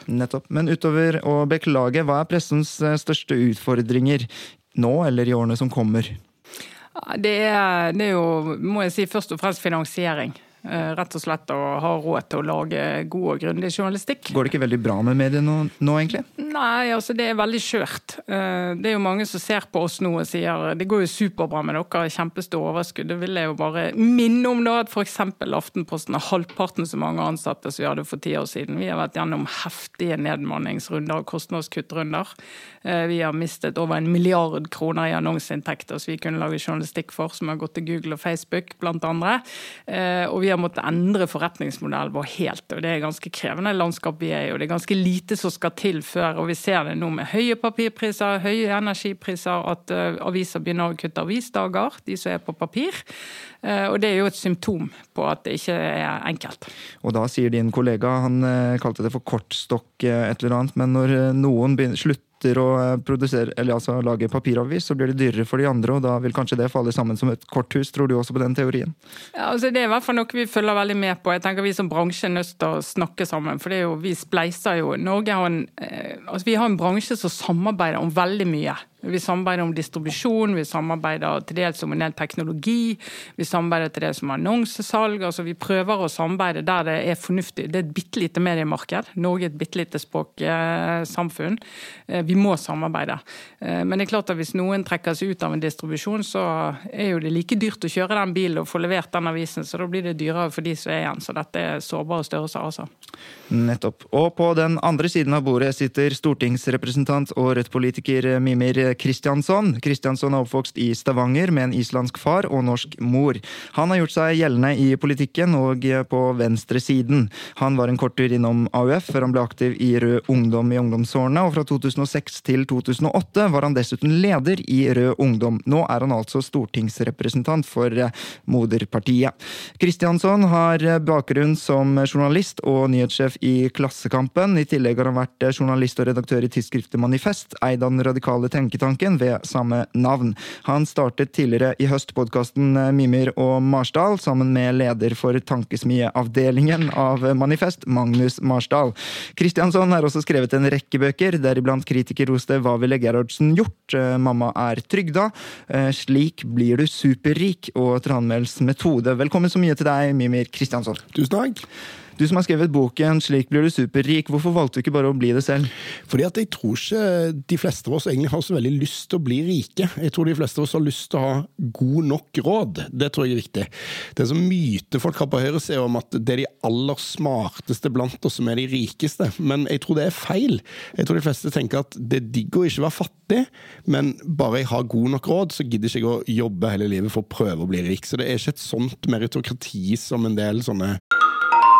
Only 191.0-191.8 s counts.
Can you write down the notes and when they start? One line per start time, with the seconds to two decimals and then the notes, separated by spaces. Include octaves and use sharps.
191.11 F6
191.21 D#6
191.41 F6
191.52 A#5
191.62 C6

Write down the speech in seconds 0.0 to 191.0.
Nettopp. Men utover å beklage, hva er pressens eh, største utfordringer nå eller i årene som kommer? Det er, det er jo, må jeg si, først og fremst finansiering. Eh, rett og slett å ha råd til å lage god og grundig journalistikk. Går det ikke veldig bra med mediene nå, nå, egentlig? Nei, altså det er veldig skjørt. Eh, det er jo mange som ser på oss nå og sier det går jo superbra med dere, kjempestore overskudd. Det vil jeg jo bare minne om da at f.eks. Aftenposten har halvparten så mange ansatte som vi hadde for ti år siden. Vi har vært gjennom heftige nedmanningsrunder og kostnadskuttrunder. Eh, vi har mistet over en milliard kroner i annonseinntekter som vi kunne lage journalistikk for, som har gått til Google og Facebook, blant andre. Og vi har har måttet endre forretningsmodellen vår helt. og Det er ganske krevende landskap vi er i. og Det er ganske lite som skal til før. og Vi ser det nå med høye papirpriser, høye energipriser, at uh, aviser begynner å kutte avisdager, de som er på papir. Uh, og Det er jo et symptom på at det ikke er enkelt. Og da sier din kollega, han uh, kalte det for kortstokk et eller annet, men når noen begynner, slutter slutter å eh, produsere, eller altså lage papiravis, så blir det dyrere for de andre, og da vil kanskje det falle sammen som et korthus. Tror du også på den teorien? Ja, altså Det er i hvert fall noe vi følger veldig med på. Jeg tenker Vi som bransje er nødt til å snakke sammen. For jo, vi spleiser jo. Norge har en, eh, altså vi har en bransje som samarbeider om veldig mye. Vi samarbeider om distribusjon, vi samarbeider til dels om en del teknologi. Vi samarbeider til dels om annonsesalg. altså Vi prøver å samarbeide der det er fornuftig. Det er et bitte lite mediemarked. Norge er et bitte lite språksamfunn. Eh, vi må samarbeide. Eh, men det er klart at hvis noen trekker seg ut av en distribusjon, så er jo det like dyrt å kjøre den bilen og få levert den avisen, så da blir det dyrere for de som er igjen. Så dette er sårbare størrelser, altså. Nettopp. Og på den andre siden av bordet sitter stortingsrepresentant og Rødt-politiker Mimir Kristiansson. Kristiansson er oppvokst i Stavanger med en islandsk far og norsk mor. Han har gjort seg gjeldende i politikken og på venstresiden. Han var en kort tur innom AUF før han ble aktiv i Rød Ungdom i ungdomsårene, og fra 2006 til 2008 var han dessuten leder i Rød Ungdom. Nå er han altså stortingsrepresentant for moderpartiet. Kristiansson har bakgrunn som journalist og nyhetssjef i Klassekampen. I tillegg har han vært journalist og redaktør i tidsskriftet Manifest, eid av den radikale tenketanken Tenketanken ved samme navn. Han startet tidligere i høst podkasten Mimer og Marsdal sammen med leder for tankesmieavdelingen av Manifest, Magnus Marsdal. Kristiansson har også skrevet en rekke bøker, deriblant kritikerroste Hva ville Gerhardsen gjort? Eh, Mamma er trygda. Eh, Slik blir du superrik og Tranmæls metode. Velkommen så mye til deg, Mimir Kristiansson. Tusen takk. Du som har skrevet boken 'Slik blir du superrik', hvorfor valgte du ikke bare å bli det selv? Fordi at jeg tror ikke de fleste av oss egentlig har så veldig lyst til å bli rike. Jeg tror de fleste av oss har lyst til å ha god nok råd. Det tror jeg er viktig. Det er så myte folk har på høyre høyresida om at det er de aller smarteste blant oss som er de rikeste, men jeg tror det er feil. Jeg tror de fleste tenker at det er digg å ikke være fattig, men bare jeg har god nok råd, så gidder ikke jeg å jobbe hele livet for å prøve å bli rik. Så det er ikke et sånt meritokrati som en del sånne